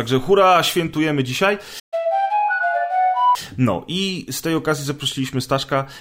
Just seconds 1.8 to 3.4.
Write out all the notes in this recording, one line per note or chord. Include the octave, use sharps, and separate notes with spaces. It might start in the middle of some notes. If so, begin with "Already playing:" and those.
E5
G5
G#5
F#6
F5
D5
F#5
B5